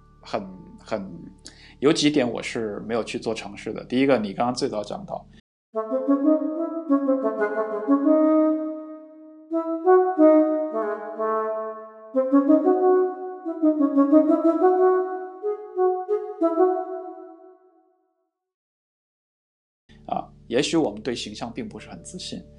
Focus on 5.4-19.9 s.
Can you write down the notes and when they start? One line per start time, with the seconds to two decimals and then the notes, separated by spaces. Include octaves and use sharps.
5.73 A3
5.90 C4
6.06 C#4
6.22 D#4
6.55 E4
6.88 C#4
7.05 C4
7.21 A3
7.37 G#3
7.54 A3
7.70 G#3
7.87 C#4
8.03 D#4
9.51 E4
9.84 F#4
10.17 D#4
10.71 A3
10.82 G#3
11.15 A3
12.13 C4
12.31 C#4
12.47 D#4
12.63 F#4
12.79 F#4
13.45 E4
13.61 D#4
13.78 C#4
13.95 C#4
14.10 D#4
14.27 E4
14.44 E4
14.60 F#4
14.76 F#4
15.42 G#4
15.75 F#4
16.08 G#4
16.40 E4
16.57 F#4